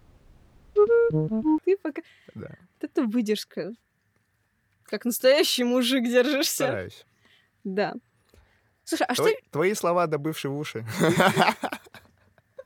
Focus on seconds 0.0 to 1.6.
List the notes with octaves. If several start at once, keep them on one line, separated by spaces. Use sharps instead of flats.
G#4
A#4
D#3
A3
D#4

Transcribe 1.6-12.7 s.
Ты пока... Да, Вот Это выдержка. Как настоящий мужик держишься. стараюсь. Да. Слушай, а что... Твои, твои слова, добывшие в уши.